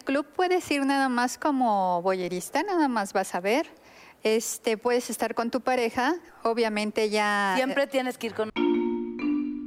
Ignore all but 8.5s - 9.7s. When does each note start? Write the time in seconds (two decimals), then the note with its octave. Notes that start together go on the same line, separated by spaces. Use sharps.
8.56 A#3 B3 D4 F4
8.74 A#3
9.19 B3 D4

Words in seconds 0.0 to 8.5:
club puedes ir nada más como boyerista, nada más vas a ver. Este, puedes estar con tu pareja, obviamente ya Siempre tienes que ir con